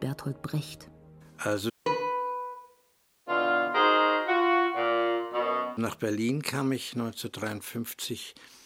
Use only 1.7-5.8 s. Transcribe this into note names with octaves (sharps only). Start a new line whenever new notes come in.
B4
B2 D3 E3 F4
D#4 F#4 G#4 A#4 C5
F4 F#4
A#2
F#2 B2